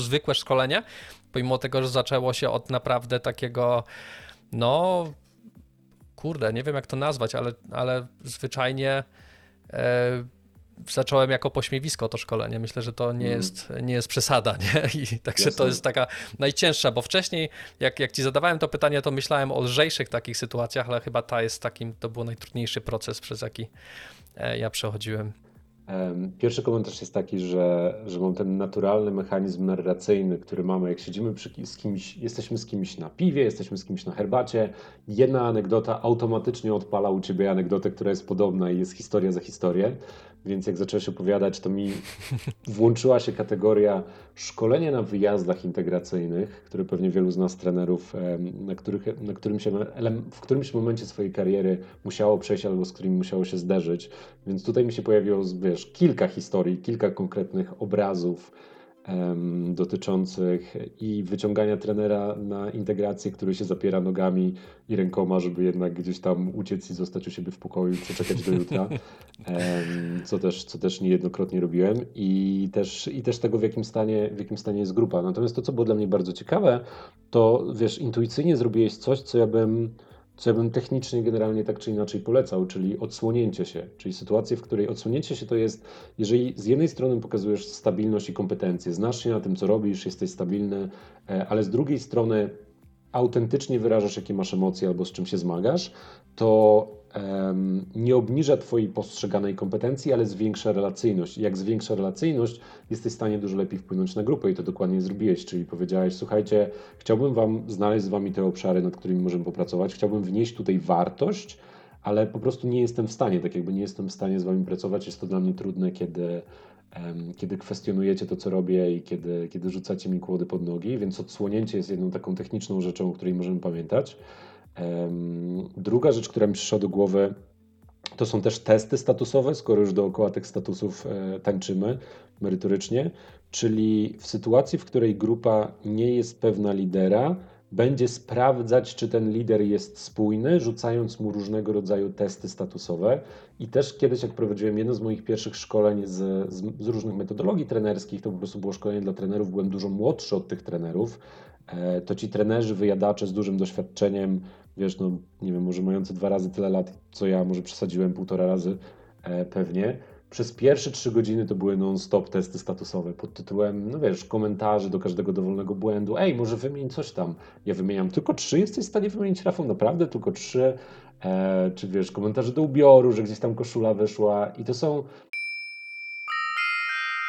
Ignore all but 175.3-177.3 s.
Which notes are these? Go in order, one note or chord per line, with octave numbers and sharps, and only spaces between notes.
D7
D#6 E6 A#6
F6 C7 D#7
G6